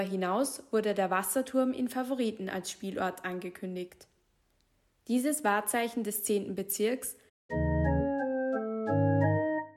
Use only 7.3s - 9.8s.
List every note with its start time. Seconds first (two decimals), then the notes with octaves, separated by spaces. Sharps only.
7.51 D#2 C#3 E3 D#4 D#5
7.85 C#4 C#5
8.19 C4 C5
8.53 A3 A4
8.87 G#2 D#3 C#4 C#5
9.22 D#4 D#5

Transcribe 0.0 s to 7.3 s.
hinaus wurde der Wasserturm in Favoriten als Spielort angekündigt. Dieses Wahrzeichen des 10. Bezirks